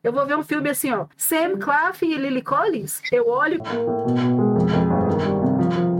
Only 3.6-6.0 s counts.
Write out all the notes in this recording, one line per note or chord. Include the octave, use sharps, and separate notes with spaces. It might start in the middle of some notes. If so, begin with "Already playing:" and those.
Already playing: A2
A#3
A2
B2
B2
G#3
F2
F2
G1
D#3
G3
C3
F3
F3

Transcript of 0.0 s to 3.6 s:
Eu vou ver um filme assim, ó, Sam Claff e Lily Collins, eu olho e